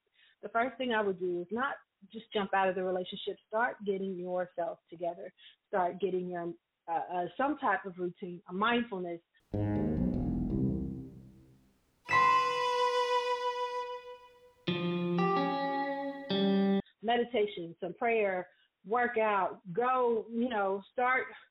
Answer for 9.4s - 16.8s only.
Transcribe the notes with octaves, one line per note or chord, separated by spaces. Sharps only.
G#2
D#2
B1
E1
C2
B4 C6 B6 E7
F3
G4
C#4
G3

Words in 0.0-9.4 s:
the first thing I would do is not just jump out of the relationship. Start getting yourself together. Start getting your uh, uh, some type of routine, a mindfulness,